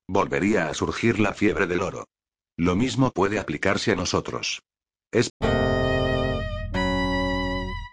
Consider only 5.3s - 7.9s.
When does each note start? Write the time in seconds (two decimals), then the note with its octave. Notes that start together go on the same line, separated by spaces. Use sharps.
5.42 E1 F#2 A2 C3 A3 A#3 D#5 F#5
6.74 F#3 C#4 B5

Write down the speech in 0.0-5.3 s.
volvería a surgir la fiebre del oro. Lo mismo puede aplicarse a nosotros. Es